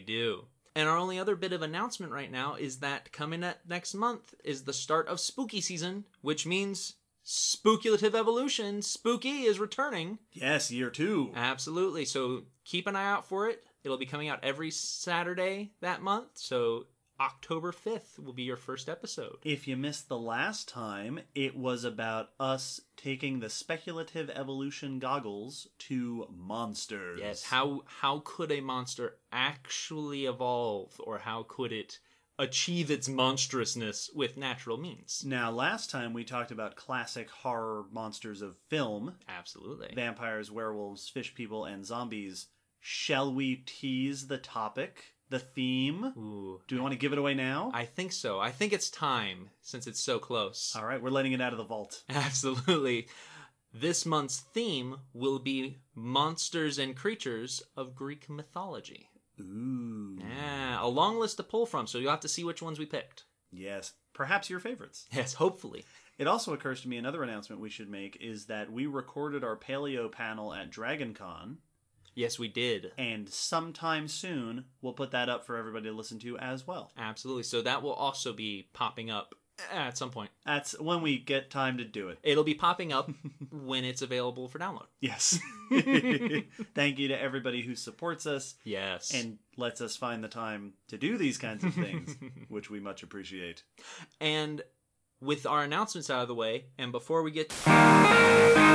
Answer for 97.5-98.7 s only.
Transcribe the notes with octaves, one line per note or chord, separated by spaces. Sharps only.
D#3 G3 A#3
G#4
G#2 A#4
D#3 G#3 D#4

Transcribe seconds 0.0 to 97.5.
do. And our only other bit of announcement right now is that coming at next month is the start of spooky season, which means speculative evolution. Spooky is returning. Yes, year two. Absolutely. So keep an eye out for it. It'll be coming out every Saturday that month. So October 5th will be your first episode. If you missed the last time, it was about us taking the speculative evolution goggles to monsters. Yes, how how could a monster actually evolve or how could it achieve its monstrousness with natural means? Now, last time we talked about classic horror monsters of film Absolutely. vampires, werewolves, fish people, and zombies. Shall we tease the topic, the theme? Ooh. Do we want to give it away now? I think so. I think it's time since it's so close. All right, we're letting it out of the vault. Absolutely. This month's theme will be monsters and creatures of Greek mythology. Ooh. Yeah, a long list to pull from, so you'll have to see which ones we picked. Yes. Perhaps your favorites. Yes, hopefully. It also occurs to me another announcement we should make is that we recorded our paleo panel at DragonCon, Yes, we did. and sometime soon we'll put that up for everybody to listen to as well. Absolutely. So that will also be popping up at some point. That's when we get time to do it. It'll be popping up when it's available for download. Yes. Thank you to everybody who supports us Yes. and lets us find the time to do these kinds of things, which we much appreciate. And with our announcements out of the way, and before we get